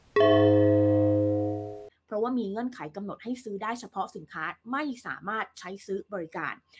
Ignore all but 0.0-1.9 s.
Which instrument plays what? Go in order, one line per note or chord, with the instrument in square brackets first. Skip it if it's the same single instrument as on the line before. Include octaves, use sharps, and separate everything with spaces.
[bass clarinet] G#2 [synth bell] G#4 E5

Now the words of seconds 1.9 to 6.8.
เพราะว่ามีเงื่อนไขกำหนดให้ซื้อได้เฉพาะสินค้าไม่สามารถใช้ซื้อบริการ